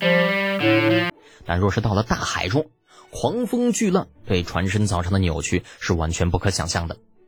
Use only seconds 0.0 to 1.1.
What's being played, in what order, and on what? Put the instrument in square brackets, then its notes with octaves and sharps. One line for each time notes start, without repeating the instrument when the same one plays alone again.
[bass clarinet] F3 [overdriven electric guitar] G3
[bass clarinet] A2 [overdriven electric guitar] D3
[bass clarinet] A2
[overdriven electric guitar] F3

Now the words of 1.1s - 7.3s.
但若是到了大海中，狂风巨浪对船身造成的扭曲是完全不可想象的。